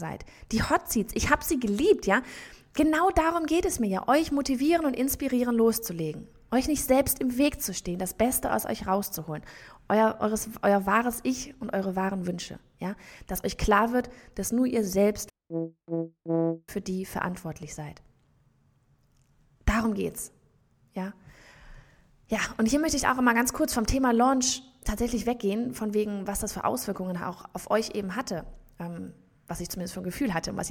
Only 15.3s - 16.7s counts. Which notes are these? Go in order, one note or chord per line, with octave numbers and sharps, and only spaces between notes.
E3
E3
E3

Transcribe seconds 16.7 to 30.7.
für die verantwortlich seid. Darum geht's. Ja. Ja, und hier möchte ich auch mal ganz kurz vom Thema Launch tatsächlich weggehen, von wegen, was das für Auswirkungen auch auf euch eben hatte, ähm, was ich zumindest für ein Gefühl hatte und was